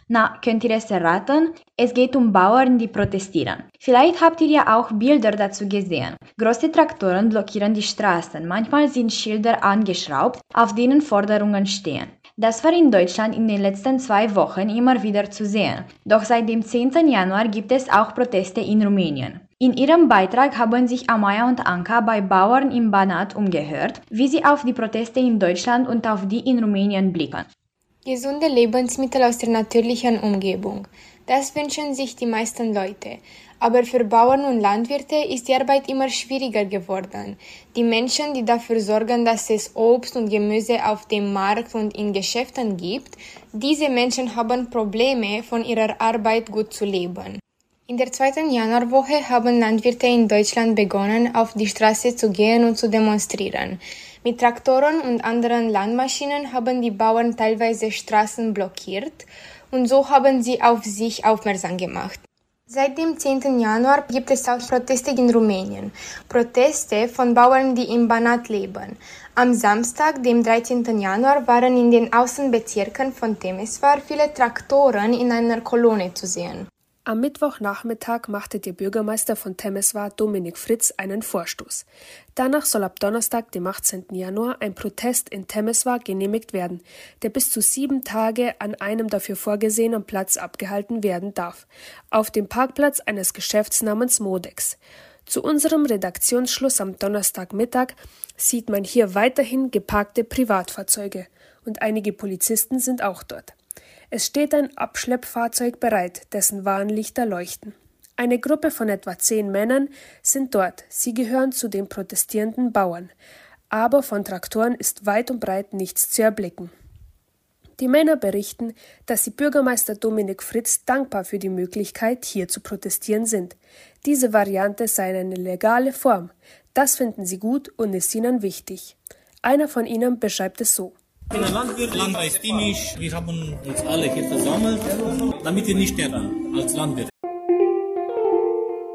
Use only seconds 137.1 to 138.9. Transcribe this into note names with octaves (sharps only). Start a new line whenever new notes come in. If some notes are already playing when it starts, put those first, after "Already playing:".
F4
F4
G4
F4
A#4
A4
G4
F4
F4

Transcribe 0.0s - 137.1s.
Na, könnt ihr es erraten? Es geht um Bauern, die protestieren. Vielleicht habt ihr ja auch Bilder dazu gesehen. Große Traktoren blockieren die Straßen. Manchmal sind Schilder angeschraubt, auf denen Forderungen stehen. Das war in Deutschland in den letzten zwei Wochen immer wieder zu sehen. Doch seit dem 10. Januar gibt es auch Proteste in Rumänien. In ihrem Beitrag haben sich Amaya und Anka bei Bauern im Banat umgehört, wie sie auf die Proteste in Deutschland und auf die in Rumänien blicken. Gesunde Lebensmittel aus der natürlichen Umgebung. Das wünschen sich die meisten Leute. Aber für Bauern und Landwirte ist die Arbeit immer schwieriger geworden. Die Menschen, die dafür sorgen, dass es Obst und Gemüse auf dem Markt und in Geschäften gibt, diese Menschen haben Probleme, von ihrer Arbeit gut zu leben. In der zweiten Januarwoche haben Landwirte in Deutschland begonnen, auf die Straße zu gehen und zu demonstrieren. Mit Traktoren und anderen Landmaschinen haben die Bauern teilweise Straßen blockiert und so haben sie auf sich aufmerksam gemacht. Seit dem 10. Januar gibt es auch Proteste in Rumänien. Proteste von Bauern, die im Banat leben. Am Samstag, dem 13. Januar, waren in den Außenbezirken von Temesvar viele Traktoren in einer Kolonne zu sehen. Am Mittwochnachmittag machte der Bürgermeister von Temeswar, Dominik Fritz, einen Vorstoß. Danach soll ab Donnerstag, dem 18. Januar, ein Protest in Temeswar genehmigt werden, der bis zu sieben Tage an einem dafür vorgesehenen Platz abgehalten werden darf, auf dem Parkplatz eines Geschäfts namens Modex. Zu unserem Redaktionsschluss am Donnerstagmittag sieht man hier weiterhin geparkte Privatfahrzeuge und einige Polizisten sind auch dort. Es steht ein Abschleppfahrzeug bereit, dessen Warnlichter leuchten. Eine Gruppe von etwa zehn Männern sind dort. Sie gehören zu den protestierenden Bauern. Aber von Traktoren ist weit und breit nichts zu erblicken. Die Männer berichten, dass sie Bürgermeister Dominik Fritz dankbar für die Möglichkeit, hier zu protestieren sind. Diese Variante sei eine legale Form. Das finden sie gut und ist ihnen wichtig. Einer von ihnen beschreibt es so. Ich bin ein Landwirt, Landkreis Timisch. Wir haben uns alle hier versammelt, damit wir nicht sterben als Landwirt.